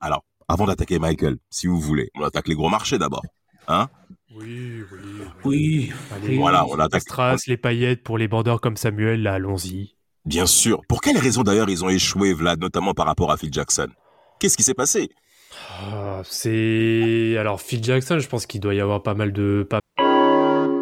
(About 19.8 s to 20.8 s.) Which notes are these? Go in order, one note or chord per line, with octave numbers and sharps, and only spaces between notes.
D#3 C#4 F4 G#4 C#5 B5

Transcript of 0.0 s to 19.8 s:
Alors, avant d'attaquer Michael, si vous voulez, on attaque les gros marchés d'abord. Hein? Oui, oui. Oui, Allez, Voilà, on les attaque. strass, les paillettes pour les bandeurs comme Samuel, là, allons-y. Bien sûr. Pour quelles raisons d'ailleurs ils ont échoué, Vlad, notamment par rapport à Phil Jackson? Qu'est-ce qui s'est passé? Ah, c'est alors Phil Jackson, je pense qu'il doit y avoir pas mal de pas